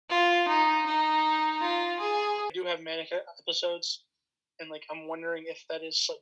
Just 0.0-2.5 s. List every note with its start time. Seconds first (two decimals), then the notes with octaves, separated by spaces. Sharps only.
0.09 F4
0.48 D#4
0.86 D#4
1.61 F4
1.99 G#4